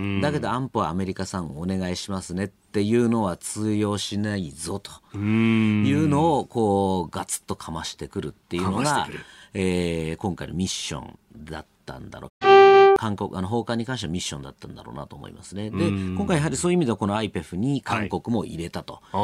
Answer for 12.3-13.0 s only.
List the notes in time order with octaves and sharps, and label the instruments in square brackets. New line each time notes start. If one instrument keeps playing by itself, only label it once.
[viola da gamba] G4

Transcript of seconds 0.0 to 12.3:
だけど安保はアメリカさんお願いしますねっていうのは通用しないぞというのを、こう、ガツッとかましてくるっていうのが、えー、今回のミッションだったんだろう。